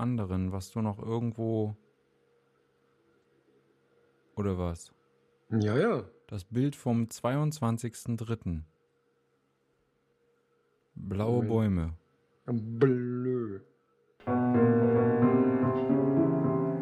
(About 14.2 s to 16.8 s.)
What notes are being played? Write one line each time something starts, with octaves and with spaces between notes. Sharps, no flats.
B2 B3
A#2 A#3
B3
A#3
B2 B3
C3 C4
C3 C4
C#3 C#4
E3 E4
C3 C4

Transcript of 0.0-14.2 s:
anderen, was du noch irgendwo... Oder was? Ja, ja. Das Bild vom 22.03. Blaue Moment. Bäume. Blö.